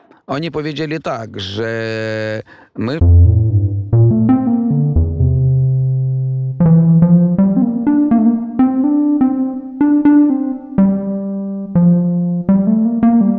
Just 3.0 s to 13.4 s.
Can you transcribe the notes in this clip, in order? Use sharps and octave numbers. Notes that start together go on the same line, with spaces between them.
F2
A2
G2
A#2
A3
C4
A#3
D3
E2
C3
F3
E3
F3
G3
C4
A#3
D4
A#3
A3
A#3
C4
D4
C4
D4
D4
C4
G3
F3
G3
A3
A#3
A#3
G3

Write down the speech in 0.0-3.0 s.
oni powiedzieli tak, że my